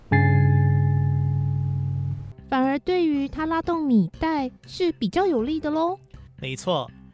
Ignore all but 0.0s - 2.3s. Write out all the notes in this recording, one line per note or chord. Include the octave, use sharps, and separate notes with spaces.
G2 C#3 G#5 A6 C7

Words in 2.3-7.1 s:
反而对于他拉动米袋是比较有利的喽。没错，